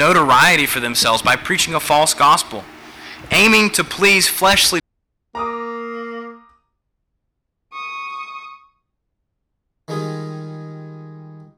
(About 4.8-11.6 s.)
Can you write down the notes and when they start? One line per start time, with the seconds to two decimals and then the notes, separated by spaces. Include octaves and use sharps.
5.35 A#3 A#5 D6 D#6
7.72 C#6 D#6
9.88 D#3 G3 G#3 F4 G#4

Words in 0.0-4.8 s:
notoriety for themselves by preaching a false gospel. Aiming to please fleshly